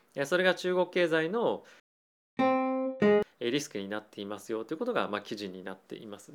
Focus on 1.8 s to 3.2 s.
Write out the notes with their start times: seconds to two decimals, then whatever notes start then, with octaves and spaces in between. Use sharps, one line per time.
2.39 C4
3.02 G#3